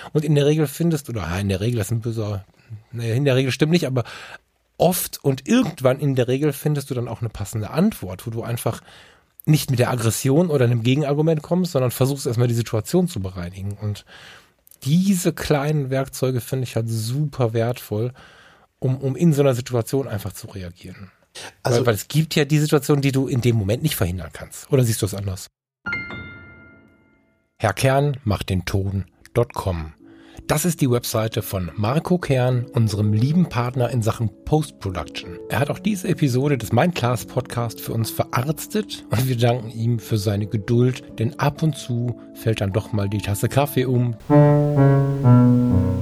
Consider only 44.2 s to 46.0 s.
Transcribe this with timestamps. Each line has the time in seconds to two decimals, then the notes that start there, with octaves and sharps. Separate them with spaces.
44.30 D3
44.77 C#3
45.24 B2
45.70 F#2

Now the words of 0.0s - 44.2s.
Und in der Regel findest du, oder in der Regel, das ist ein böser, naja, in der Regel stimmt nicht, aber oft und irgendwann in der Regel findest du dann auch eine passende Antwort, wo du einfach nicht mit der Aggression oder einem Gegenargument kommst, sondern versuchst erstmal die Situation zu bereinigen. Und diese kleinen Werkzeuge finde ich halt super wertvoll, um, um in so einer Situation einfach zu reagieren. Also, weil, weil es gibt ja die Situation, die du in dem Moment nicht verhindern kannst. Oder siehst du es anders? Herr Kern macht den Ton.com. Das ist die Webseite von Marco Kern, unserem lieben Partner in Sachen Post-Production. Er hat auch diese Episode des Mindclass Podcast für uns verarztet und wir danken ihm für seine Geduld, denn ab und zu fällt dann doch mal die Tasse Kaffee um,